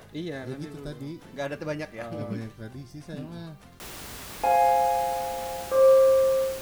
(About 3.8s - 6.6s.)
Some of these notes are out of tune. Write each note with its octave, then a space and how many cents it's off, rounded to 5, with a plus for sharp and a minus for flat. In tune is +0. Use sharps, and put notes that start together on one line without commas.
C5 +0 F5 +0 G#5 +0
C5 +25 D6 +0